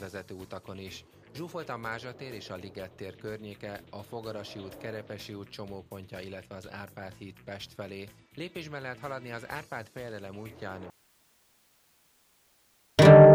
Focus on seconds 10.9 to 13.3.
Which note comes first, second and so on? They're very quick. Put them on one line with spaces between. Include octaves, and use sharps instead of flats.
D#3 G3 D3